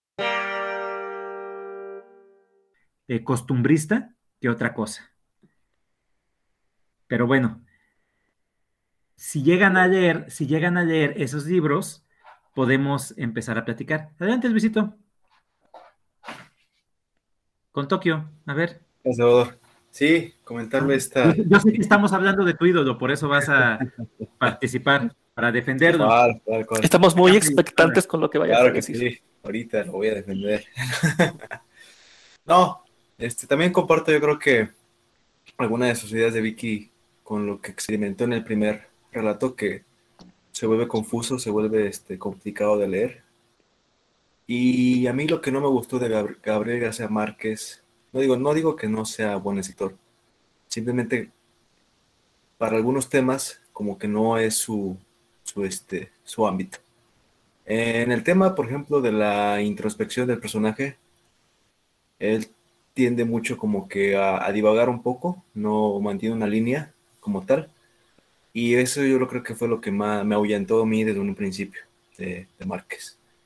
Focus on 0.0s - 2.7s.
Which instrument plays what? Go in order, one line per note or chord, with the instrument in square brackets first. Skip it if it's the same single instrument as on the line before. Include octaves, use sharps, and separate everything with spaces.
[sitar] G3 A#3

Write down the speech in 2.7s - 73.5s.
eh, costumbrista que otra cosa. Pero bueno, si llegan a leer, si llegan a leer esos libros, podemos empezar a platicar. Adelante, Luisito. Con Tokio, a ver. Sí, comentarme esta. Yo sé que estamos hablando de tu ídolo, por eso vas a participar para defenderlo. Estamos muy expectantes con lo que vaya a decir. que sí, ahorita lo voy a defender. no, este también comparto, yo creo que alguna de sus ideas de Vicky con lo que experimentó en el primer relato que se vuelve confuso, se vuelve este, complicado de leer. Y a mí lo que no me gustó de Gabriel García Márquez, no digo, no digo que no sea buen escritor, simplemente para algunos temas como que no es su, su, este, su ámbito. En el tema, por ejemplo, de la introspección del personaje, él tiende mucho como que a, divagar un poco, no mantiene una línea, como tal. Y eso yo lo creo que fue lo que más me ahuyentó a mí desde un principio de, Márquez.